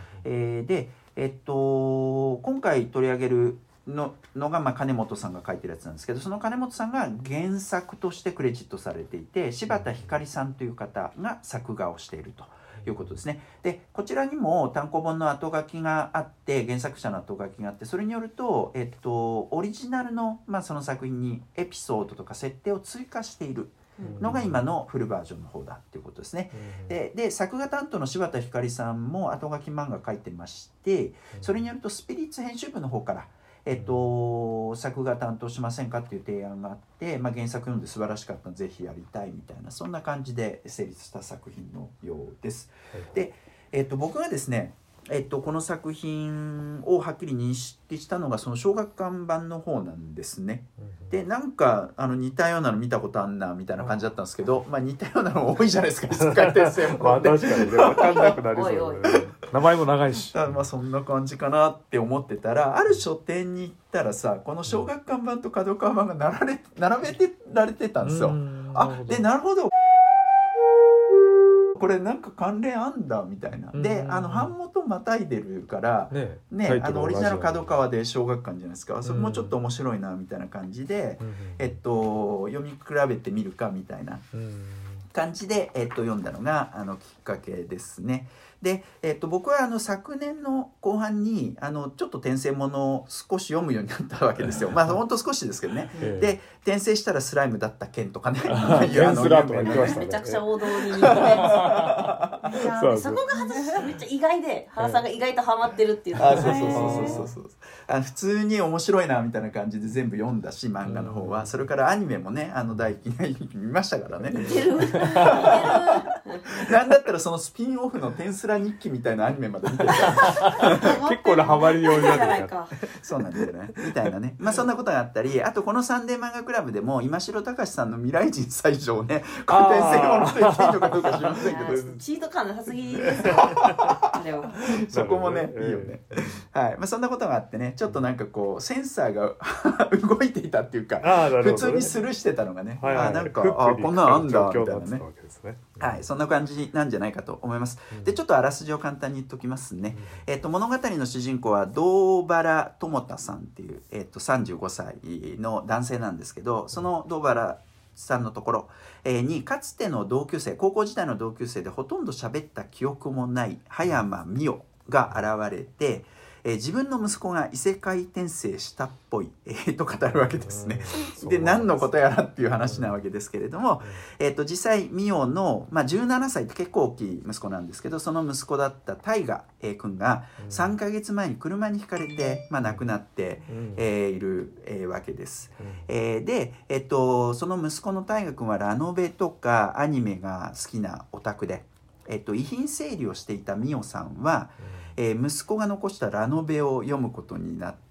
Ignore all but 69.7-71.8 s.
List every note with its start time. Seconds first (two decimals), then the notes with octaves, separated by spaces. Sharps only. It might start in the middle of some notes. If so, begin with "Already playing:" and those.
69.71 F#5
70.05 G5
70.25 G5
70.55 A#4
71.09 G4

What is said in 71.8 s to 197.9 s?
これなんか関連あんだみたいな。でうん。あの版元またいでるから。ねねあのオリジナル角川で小学館じゃないですか。それもうんちょっと面白いなみたいな感じで、うん。えっと、読み比べてみるかみたいなうん。感じで、えっと、読んだのがあのきっかけですね。で、えっと、僕はあの昨年の後半にあのちょっと転生ものを少し読むようになったわけですよ。まあほんと少しですけどね。ええで転生したらスライムだった件とかね。スラーとか言ってましたねめちゃくちゃ王道に似てるやつ。いやそうそこがめっちゃ意外で、原さんが意外とハマってるっていう。あそうそうそうそうそう そうあ普通に面白いなみたいな感じで全部読んだし漫画の方は、それからアニメもねあの第一期見ましたからね似てる。似てる。なんだったらそのスピンオフの「テンスラ日記」みたいなアニメまで見てた結構なハマりようになじゃないってるか。そうなんですよね。みたいなね。まあそんなことがあったり、あとこのサンデー漫画クラブでも、今城隆さんの未来人最上をね、この転生ものと言っていいのかどうか知りませんけど、 チート感なさすぎですよ。あれは。そこもね、いいよね。はい。まあそんなことがあってね、ちょっとなんかこう、センサーが動いていたっていうか、ね普通にスルーしてたのがね、はいはいあなんかあにこんなのあんだ、みたいなねねはい、そんな感じなんじゃないかと思います。うんで、ちょっとあらすじを簡単に言っときますね。えっと、物語の主人公は堂原智太さんっていう、えっと、35歳 の男性なんですけどその堂原さんのところえーにかつての同級生高校時代の同級生でほとんど喋った記憶もない葉山美代が現れて、えー自分の息子が異世界転生したっぽい、えーと語るわけですね。うん。で何のことやらっていう話なわけですけれども、えっと実際ミオの、まあ、17歳って結構大きい息子なんですけどその息子だったタイガえー君がうん。3ヶ月前に車にひかれて、まあ、亡くなって、うん。えーいる、えーわけです。うん。えーで、えっと、その息子の大河君はラノベとかアニメが好きなオタクで、えっと、遺品整理をしていたミオさんは、えー息子が残したラノベを読むことになっ